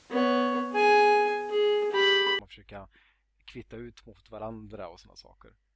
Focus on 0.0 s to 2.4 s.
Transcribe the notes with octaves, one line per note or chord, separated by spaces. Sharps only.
B3 C#5
G#4 G#5
G#4
G4 B5